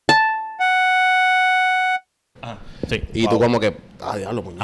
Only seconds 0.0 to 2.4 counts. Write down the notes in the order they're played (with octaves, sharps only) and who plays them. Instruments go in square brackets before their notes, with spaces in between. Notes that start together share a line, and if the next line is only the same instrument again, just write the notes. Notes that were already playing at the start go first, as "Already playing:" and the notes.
[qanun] A5
[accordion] F#5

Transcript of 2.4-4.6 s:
Ah, sí. Y tú Wow. como que, ah, diablo, puñeta.